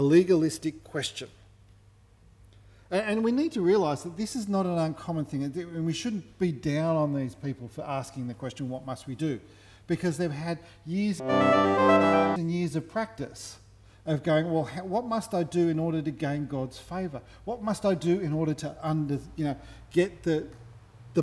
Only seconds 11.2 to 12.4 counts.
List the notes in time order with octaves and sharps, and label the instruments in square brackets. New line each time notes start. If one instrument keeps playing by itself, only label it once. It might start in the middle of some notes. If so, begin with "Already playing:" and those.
Already playing: [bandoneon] C3
G2 D5
E5
G2 D5
G4
G2 C5
E5
E3 E5
G5